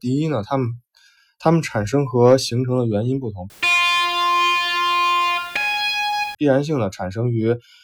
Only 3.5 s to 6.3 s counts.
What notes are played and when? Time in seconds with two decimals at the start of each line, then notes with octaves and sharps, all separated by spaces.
3.64 F4
5.56 G#5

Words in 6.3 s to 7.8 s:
必然性呢，产生于